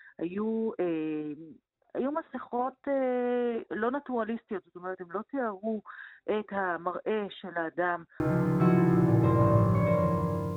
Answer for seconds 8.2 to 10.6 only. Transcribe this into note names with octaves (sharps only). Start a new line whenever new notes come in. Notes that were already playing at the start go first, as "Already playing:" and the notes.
Already playing: C#2 C3 D#4 F4
F3
F3
F3 E4 F#4
F3
A#1
A#2
G2 A#4 C5
A1
E3
G2 C#5
E2 A#4 C5
E2
E2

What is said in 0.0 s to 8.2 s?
היו, היו מסכות לא נטורליסטיות, זאת אומרת, הם לא תיארו את המראה של האדם